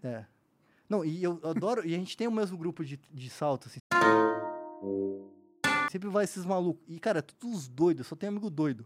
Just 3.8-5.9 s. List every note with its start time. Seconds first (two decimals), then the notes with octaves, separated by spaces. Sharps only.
3.91 F4
4.00 A2 D#4
4.82 G2
5.64 D4